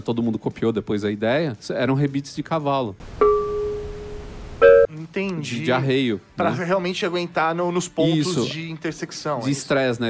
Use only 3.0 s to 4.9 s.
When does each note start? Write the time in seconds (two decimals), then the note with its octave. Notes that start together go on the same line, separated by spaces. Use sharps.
3.21 G#4
4.62 A#4 C#5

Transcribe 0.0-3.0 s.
Todo mundo copiou depois a ideia. Eram rebites de cavalo.